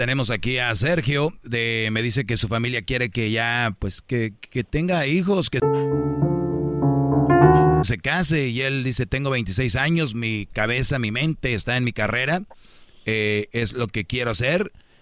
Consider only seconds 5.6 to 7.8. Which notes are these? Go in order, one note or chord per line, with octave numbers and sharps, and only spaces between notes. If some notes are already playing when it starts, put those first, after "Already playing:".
C#3 A4
D2
F3
D2
C#3
D2
F4
D#2 F#4